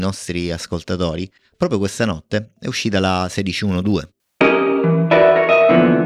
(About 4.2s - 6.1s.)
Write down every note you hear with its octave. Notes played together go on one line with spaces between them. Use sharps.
C#4 G4 A#4 D#5
E3
F#4 A#4 B4 D5 E5
A#4 C#5
D#5 E5
A#2 D3 E3 F3 B3